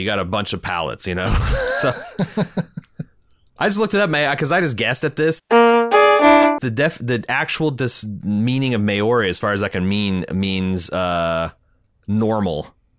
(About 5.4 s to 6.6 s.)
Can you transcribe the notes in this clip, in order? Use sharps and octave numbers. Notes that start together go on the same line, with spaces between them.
A#3
G#4 D5
D4 E4